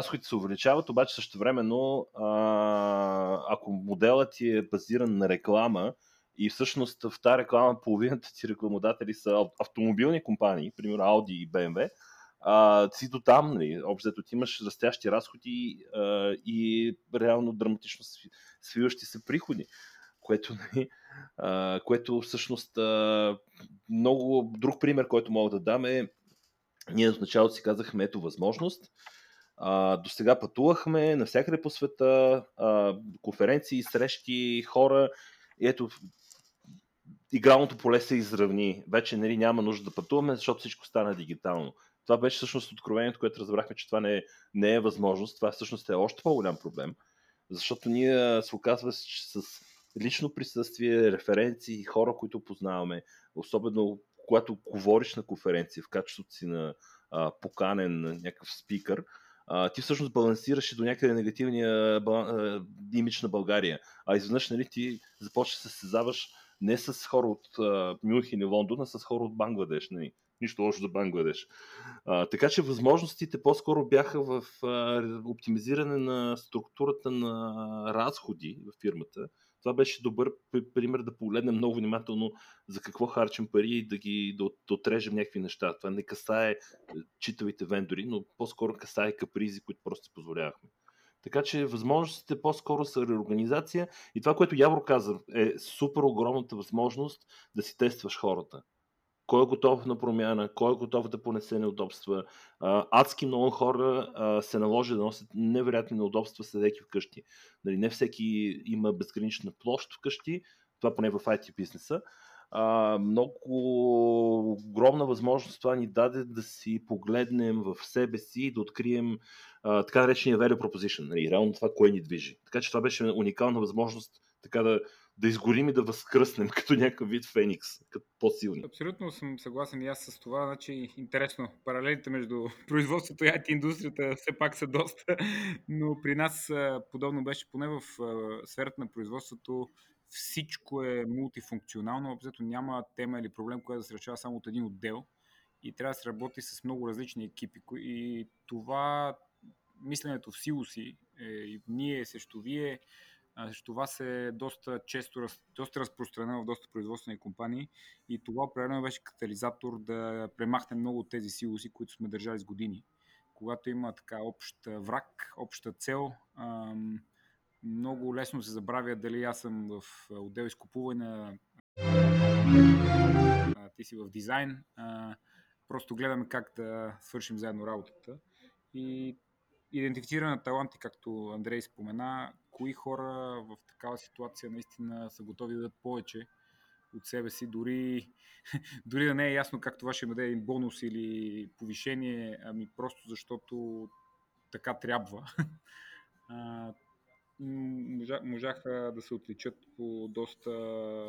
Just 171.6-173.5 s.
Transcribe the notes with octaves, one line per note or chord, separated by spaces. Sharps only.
G2 E3 C5
G#2 E3 C5
F2 C#3 E3 C#4 C#5
F2 C#3 E3 F4 F5
F2 C#3 E3 G4 G5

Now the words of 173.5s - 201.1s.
ти си в дизайн. Просто гледаме как да свършим заедно работата. И идентифициране на таланти, както Андрей спомена, кои хора в такава ситуация наистина са готови да дадат повече от себе си, дори, дори да не е ясно как това ще даде един бонус или повишение, ами просто защото така трябва. можаха да се отличат по доста